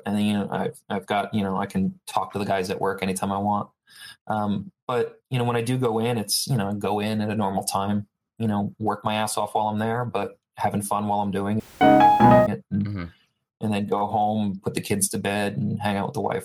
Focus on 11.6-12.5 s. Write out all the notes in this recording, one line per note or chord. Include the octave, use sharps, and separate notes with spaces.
C#3 G#3 D#4 F#5
G#5
C#2 B2 F#3 B3 G#5
D#5